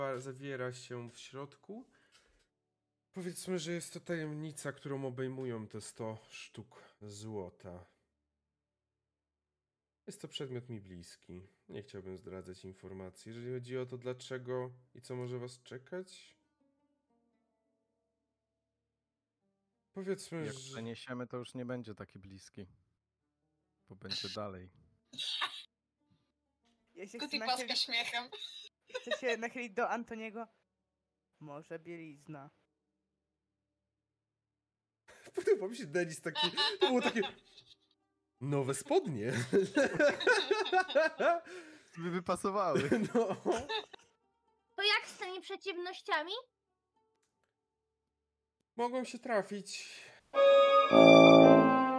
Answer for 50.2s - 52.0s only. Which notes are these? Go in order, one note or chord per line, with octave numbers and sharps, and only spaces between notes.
C#5 D#6
A1 D6
C4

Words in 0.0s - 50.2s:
zawiera się w środku, powiedzmy, że jest to tajemnica, którą obejmują te 100 sztuk złota. Jest to przedmiot mi bliski. Nie chciałbym zdradzać informacji. Jeżeli chodzi o to, dlaczego i co może was czekać, powiedzmy, Jak że... przeniesiemy, to już nie będzie taki bliski. Bo będzie dalej. Ja się Kuti paska śmiechem. Chcę się nachylić do Antoniego. Może bielizna. Podoba mi się Denis taki. To było takie. Nowe spodnie. By wypasowały. No. To jak z tymi przeciwnościami? Mogą się trafić,